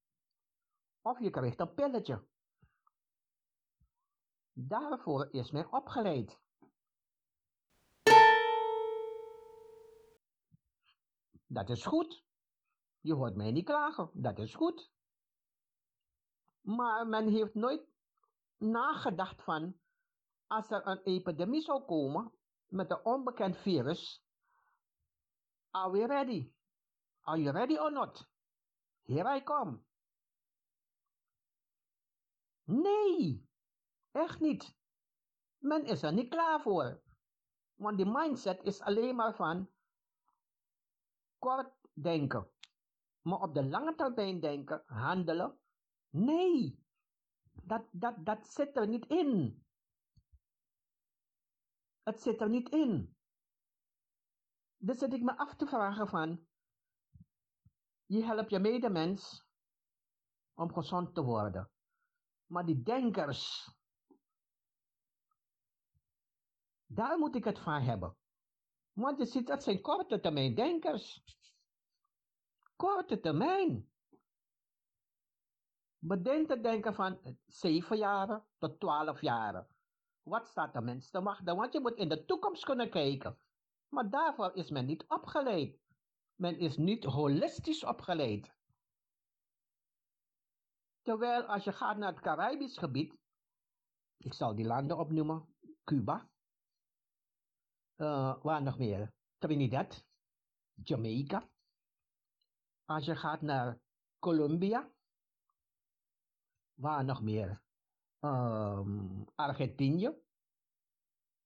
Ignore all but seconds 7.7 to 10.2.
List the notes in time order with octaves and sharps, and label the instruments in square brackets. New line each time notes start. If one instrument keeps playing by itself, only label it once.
[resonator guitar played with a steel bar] A4 A#4